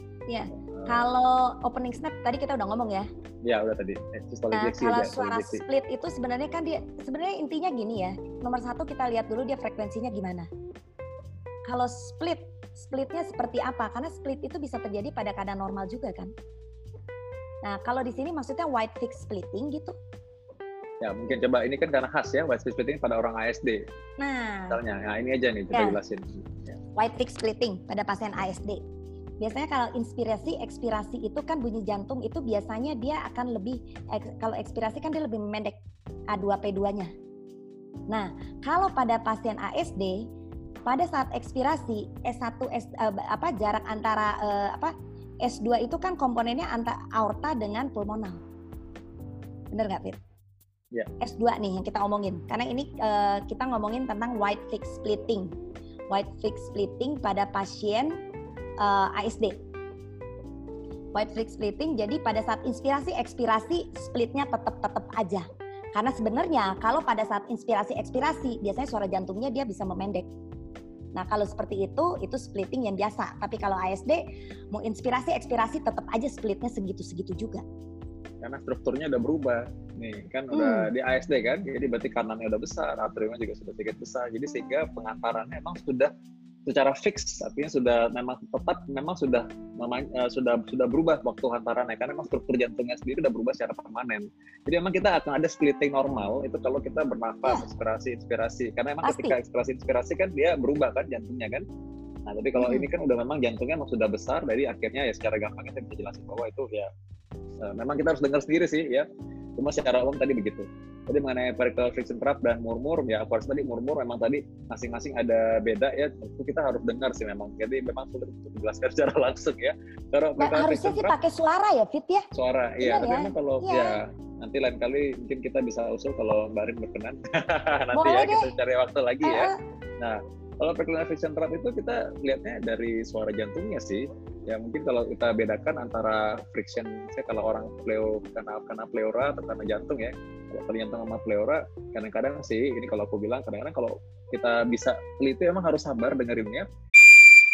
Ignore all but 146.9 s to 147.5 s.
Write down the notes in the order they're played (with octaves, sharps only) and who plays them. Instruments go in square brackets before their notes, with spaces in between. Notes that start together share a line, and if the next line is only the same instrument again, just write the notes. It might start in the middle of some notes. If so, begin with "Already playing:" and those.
[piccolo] D7